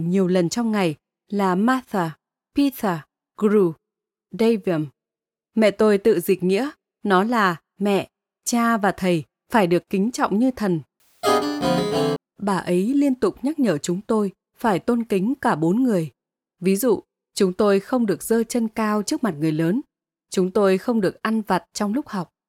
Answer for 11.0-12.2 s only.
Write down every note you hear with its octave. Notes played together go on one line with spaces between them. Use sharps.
B3 D4 G4 G#4 D#5 F5
D4
D2 F3 B3
G#3
D3 E3 C4